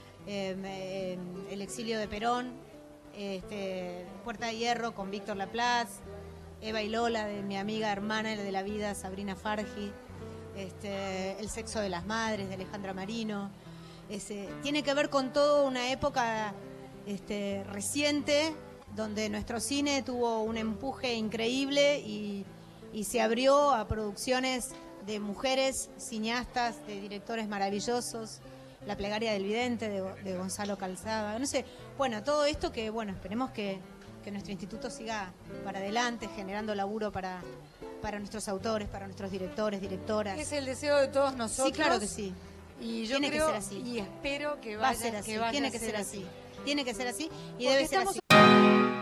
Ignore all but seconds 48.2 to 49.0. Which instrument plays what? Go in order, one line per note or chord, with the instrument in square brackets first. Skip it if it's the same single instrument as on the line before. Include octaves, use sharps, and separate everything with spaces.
[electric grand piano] B2 G#3 [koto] D#5 F5 G5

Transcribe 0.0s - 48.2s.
eh, eh, El exilio de Perón, este, Puerta de Hierro con Víctor Laplace, Eva y Lola de mi amiga hermana de la vida Sabrina Fargi, este, El sexo de las madres de Alejandra Marino. Tiene que ver con toda una época este, reciente donde nuestro cine tuvo un empuje increíble y, y se abrió a producciones de mujeres cineastas, de directores maravillosos. La plegaria del vidente de, de Gonzalo Calzada, no sé, bueno, todo esto que, bueno, esperemos que, que nuestro instituto siga para adelante, generando laburo para, para nuestros autores, para nuestros directores, directoras. Es el deseo de todos nosotros. Sí, claro que sí. Y yo Tiene que creo ser así. y espero que Va a vaya, ser así, que vaya tiene a que ser ser así. Tiene que ser así y Porque debe ser estamos así.